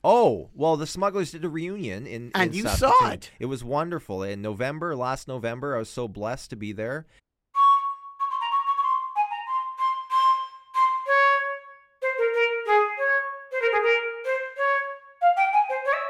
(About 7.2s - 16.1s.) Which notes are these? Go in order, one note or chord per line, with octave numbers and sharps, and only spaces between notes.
C#6
C#6
C6
A#5
C#6
C#6
C#6
C6
G#5
A#5
C6
C6
C6
C6
C#5
C5
A#4
A#4
G#4
C#5
C5
A#4
G#4
A#4
C5
C#5
F5
G5
G#5
C5
C#5
E5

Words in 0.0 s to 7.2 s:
Oh, well, the Smugglers did a reunion in And in you saw it. It was wonderful. In November, last November, I was so blessed to be there.